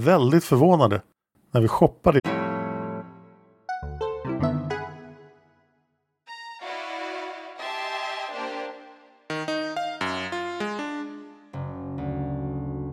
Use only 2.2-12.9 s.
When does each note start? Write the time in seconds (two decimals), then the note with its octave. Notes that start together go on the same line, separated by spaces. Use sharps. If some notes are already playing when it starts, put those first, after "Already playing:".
2.24 F2 A2 G3 C#5
3.69 F#5
3.82 D2
4.01 A4 C5
4.25 C3 G3 E4
4.39 F#2 D3 D#3 B3 E5
4.70 G#4 F#5 G#5 B5
6.28 A#5
6.64 E4 F#4 D5 D#5 F5
7.58 G4 D#5 E5 G#5 A5 C6
8.33 A#3 D4 G4 C5
9.30 D#3
9.48 D#4
9.76 F5
10.01 F#2
10.32 F4
10.60 G#3
10.79 D4
11.53 F#1
11.98 D2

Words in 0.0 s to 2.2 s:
väldigt förvånade när vi shoppade